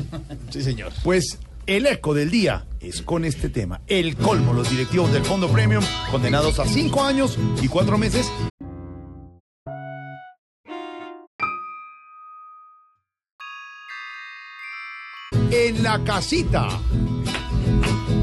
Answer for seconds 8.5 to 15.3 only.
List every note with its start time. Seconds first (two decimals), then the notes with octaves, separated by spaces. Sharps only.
8.61 B1 F2 D#3 C#4
9.67 C#3 E5 F#5
10.66 D#4 F4 F#4 F5
11.40 D#6 D7
13.40 C#6 D#6 G#6 D#7 F7
13.89 C#6 D6 G6 A6 B6 C7
14.14 G6 A#6
14.59 C7 D7
14.73 E6
15.13 C#6 F#7